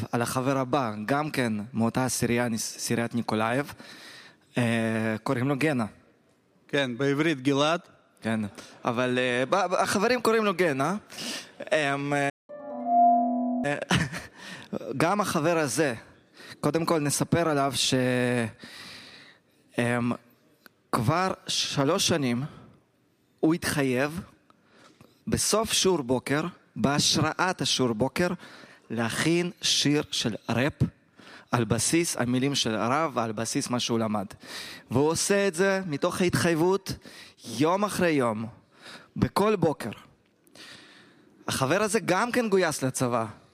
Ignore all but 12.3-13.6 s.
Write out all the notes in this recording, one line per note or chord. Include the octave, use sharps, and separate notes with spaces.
D5
C#4
B3
F5
E4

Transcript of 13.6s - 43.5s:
גם החבר הזה, קודם כל נספר עליו שכבר שלוש שנים הוא התחייב בסוף שיעור בוקר, בהשראת השיעור בוקר, להכין שיר של ראפ על בסיס המילים של הרב ועל בסיס מה שהוא למד. והוא עושה את זה מתוך ההתחייבות יום אחרי יום, בכל בוקר. החבר הזה גם כן גויס לצבא,